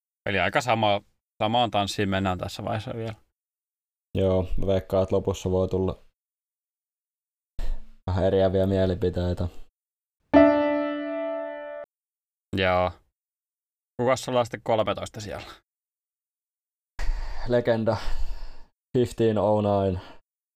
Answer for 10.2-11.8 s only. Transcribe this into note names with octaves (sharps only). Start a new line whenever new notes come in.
D4 E5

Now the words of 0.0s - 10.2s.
Eli aika sama, samaan tanssiin mennään tässä vaiheessa vielä. Joo, mä veikkaan, että lopussa voi tulla vähän eriäviä mielipiteitä.